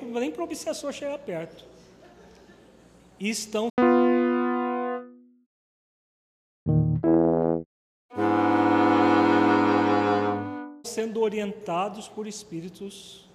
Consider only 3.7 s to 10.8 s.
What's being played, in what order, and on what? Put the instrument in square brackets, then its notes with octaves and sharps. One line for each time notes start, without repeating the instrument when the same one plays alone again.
[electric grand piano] B3 F4
[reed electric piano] E2 A#2 D#3
[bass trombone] E2 [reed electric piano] E4
[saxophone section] G#2 [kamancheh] B3 D4 [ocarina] E4